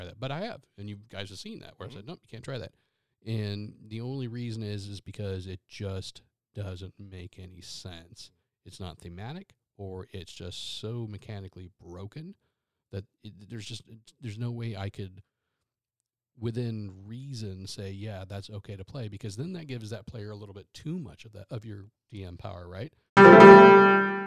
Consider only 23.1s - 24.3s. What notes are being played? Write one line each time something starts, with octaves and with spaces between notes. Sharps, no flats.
G3
F3
A3
G3